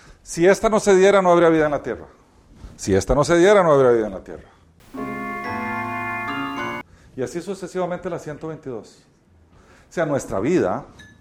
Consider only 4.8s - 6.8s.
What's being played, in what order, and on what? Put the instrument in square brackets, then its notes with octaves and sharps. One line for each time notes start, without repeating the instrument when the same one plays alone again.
[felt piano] C3 G#3 [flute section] F4 C#6
[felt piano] A2 B3 [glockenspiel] A5 G#6 B6
[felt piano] C#3 D6 G#6 [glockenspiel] D#6 F6 F7
[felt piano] A#1 C6 F#6 [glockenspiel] B5 C7 C#7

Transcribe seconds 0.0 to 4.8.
si esta no se diera, no habría vida en la Tierra. Si esta no se diera, no habría vida en la tierra.